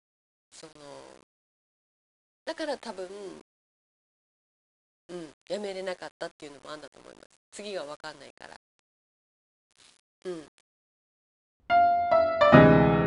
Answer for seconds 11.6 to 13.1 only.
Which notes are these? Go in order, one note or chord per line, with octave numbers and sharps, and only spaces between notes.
F5
E5
D5
D2 C3 E3 G#3 D#5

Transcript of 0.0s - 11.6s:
そのだから多分うんやめれなかったっていうのもあんだと思います。次が分かんないから。うん。